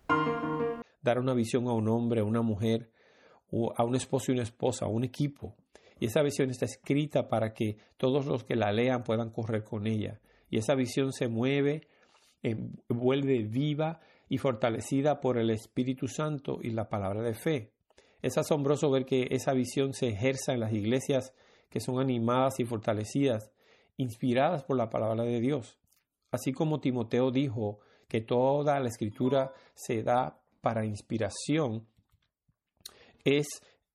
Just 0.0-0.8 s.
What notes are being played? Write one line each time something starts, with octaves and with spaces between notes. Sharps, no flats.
D#3 C6 F6
A#3
D#3
A#3